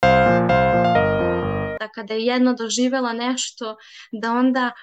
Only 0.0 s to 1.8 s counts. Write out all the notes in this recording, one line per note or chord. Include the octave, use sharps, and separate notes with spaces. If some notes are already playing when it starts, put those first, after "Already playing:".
C2 C5 F5
A#2 F3
C2 C5 F5
A#2 F3
F5
G1 A#4 D#5
F2 F3
G1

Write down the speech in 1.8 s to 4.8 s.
da kada je jedna doživela nešto, da onda